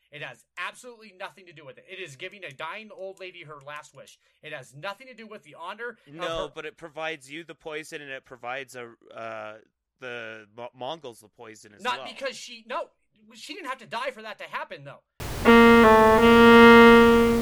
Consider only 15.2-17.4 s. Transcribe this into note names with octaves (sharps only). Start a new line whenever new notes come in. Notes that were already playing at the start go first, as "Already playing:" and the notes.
A#3
A3
A#3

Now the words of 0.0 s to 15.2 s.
It has absolutely nothing to do with it. It is giving a dying old lady her last wish. It has nothing to do with the honor. No, her... but it provides you the poison, and it provides a uh, the Mongols the poison as Not well. Not because she no, she didn't have to die for that to happen though.